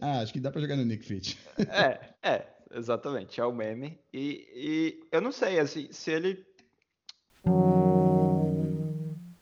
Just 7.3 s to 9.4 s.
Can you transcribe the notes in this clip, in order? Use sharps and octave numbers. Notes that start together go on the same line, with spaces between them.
F#2 D#3 F3 F#3